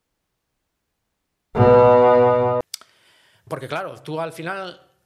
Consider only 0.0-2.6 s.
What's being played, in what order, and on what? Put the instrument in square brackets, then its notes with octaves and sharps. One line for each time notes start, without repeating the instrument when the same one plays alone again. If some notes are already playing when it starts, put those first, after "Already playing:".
[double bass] B2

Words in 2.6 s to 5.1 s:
porque claro, tú al final,